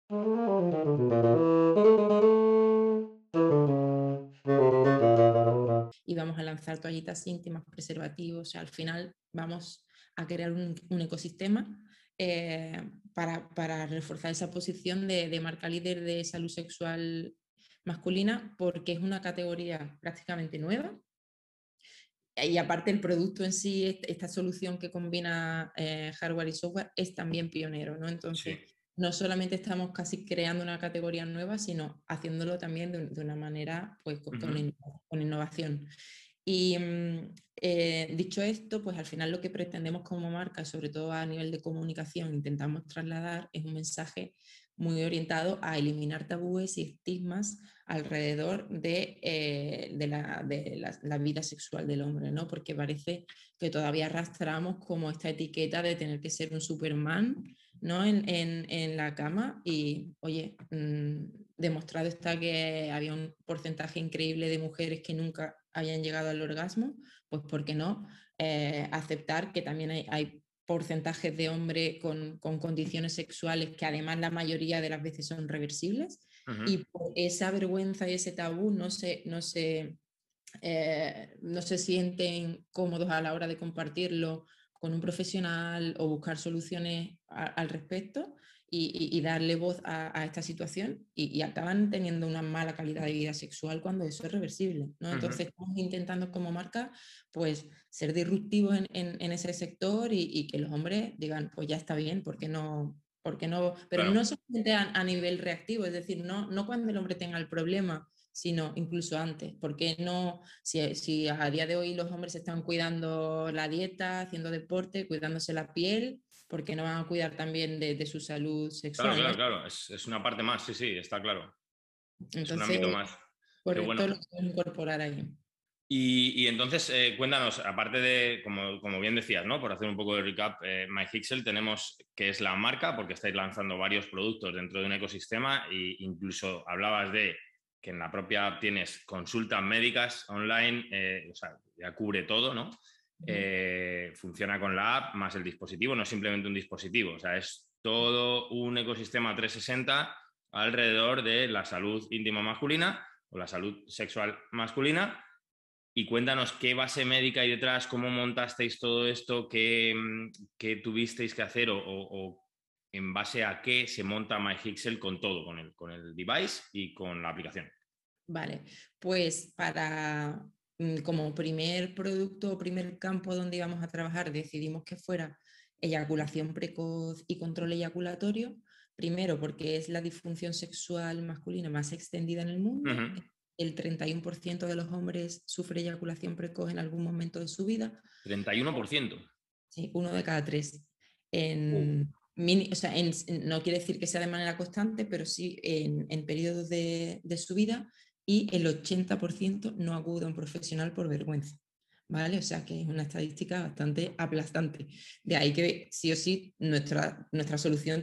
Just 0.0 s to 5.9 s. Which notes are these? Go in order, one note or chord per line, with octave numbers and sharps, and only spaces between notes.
G#3
A3
A#3
G3
F3
D#3
D3
B2
A#2
A#2
E3
G#3
A3
G#3
G#3
A3
E3
D3
C#3
C#3
C3
C3
C#3
A#2
A#2
A#2
A#2
B2
A#2